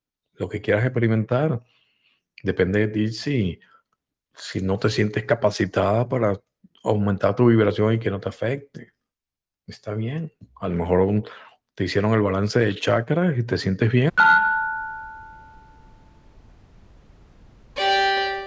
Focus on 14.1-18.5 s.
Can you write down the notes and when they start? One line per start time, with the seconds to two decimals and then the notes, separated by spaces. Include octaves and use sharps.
14.18 A5 F6 F#6
17.77 G4 D5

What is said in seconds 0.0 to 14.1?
lo que quieras experimentar. Depende de ti si, si no te sientes capacitada para aumentar tu vibración y que no te afecte. Está bien. A lo mejor te hicieron el balance de chakras y te sientes bien.